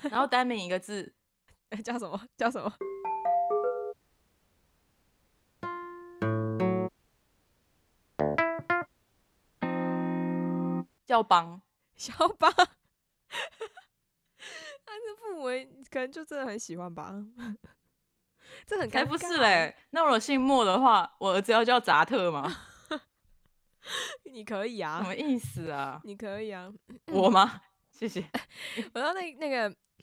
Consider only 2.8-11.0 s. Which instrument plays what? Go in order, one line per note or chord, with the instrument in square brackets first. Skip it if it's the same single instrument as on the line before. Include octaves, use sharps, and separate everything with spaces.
[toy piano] G4
A5
F5
G#4
B4
[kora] F4
A2
F#3
[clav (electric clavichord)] D2
E4
F4
[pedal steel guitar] F3 C4 D#4